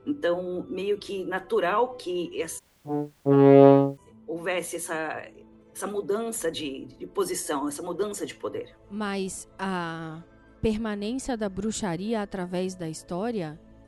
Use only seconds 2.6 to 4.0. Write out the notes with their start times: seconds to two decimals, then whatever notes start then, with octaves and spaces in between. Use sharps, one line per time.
2.87 D3
3.27 C#3